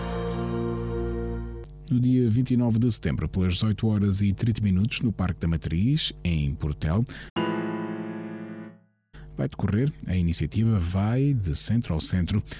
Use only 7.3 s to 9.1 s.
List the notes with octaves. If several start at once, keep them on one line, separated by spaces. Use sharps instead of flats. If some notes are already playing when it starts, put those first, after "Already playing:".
A2 E3 F3 G#3 B4 F7